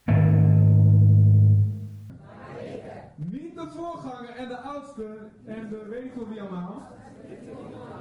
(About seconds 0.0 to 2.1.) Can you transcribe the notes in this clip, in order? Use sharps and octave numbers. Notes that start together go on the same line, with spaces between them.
G#2 D#3 A3 A#3